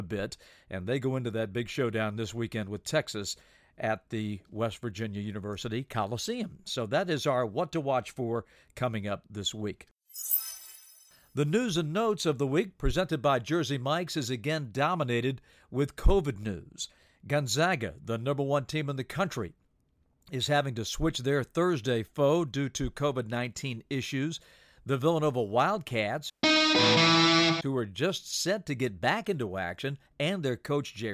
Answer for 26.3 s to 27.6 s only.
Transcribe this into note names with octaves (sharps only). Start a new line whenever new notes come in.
D#4
A2 B4
E3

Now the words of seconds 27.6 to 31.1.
who are just set to get back into action, and their coach Jay